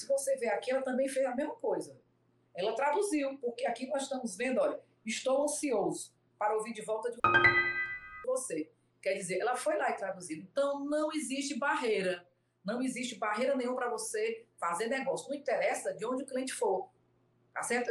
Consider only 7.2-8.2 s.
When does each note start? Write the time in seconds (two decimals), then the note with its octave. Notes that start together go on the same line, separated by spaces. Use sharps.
7.24 D#6
7.34 G6
7.44 B6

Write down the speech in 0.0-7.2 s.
Se você ver aqui, ela também fez a mesma coisa. Ela traduziu, porque aqui nós estamos vendo, olha, estou ansioso para ouvir de volta de